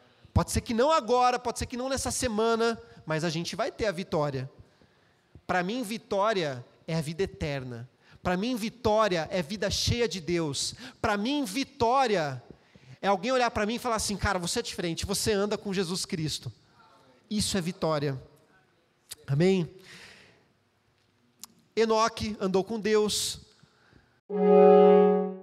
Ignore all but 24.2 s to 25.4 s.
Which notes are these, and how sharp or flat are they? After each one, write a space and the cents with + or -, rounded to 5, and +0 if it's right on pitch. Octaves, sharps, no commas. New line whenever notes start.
F#3 +20 G#4 +0